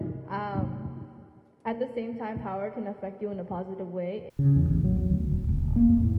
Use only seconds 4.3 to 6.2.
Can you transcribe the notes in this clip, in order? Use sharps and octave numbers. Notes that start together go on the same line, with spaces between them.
C#3
E2
A1
F#3
E2
D2
D1
F1
D#1
A#3
F2
A2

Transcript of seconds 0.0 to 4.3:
um, at the same time, power can affect you in a positive way.